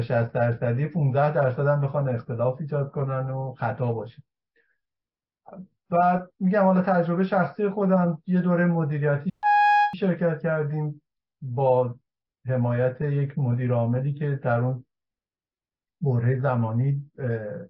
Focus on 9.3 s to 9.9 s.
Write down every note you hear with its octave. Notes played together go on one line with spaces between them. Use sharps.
G#5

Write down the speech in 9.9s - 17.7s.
شرکت کردیم با حمایت یک مدیر عاملی که در اون بره زمانی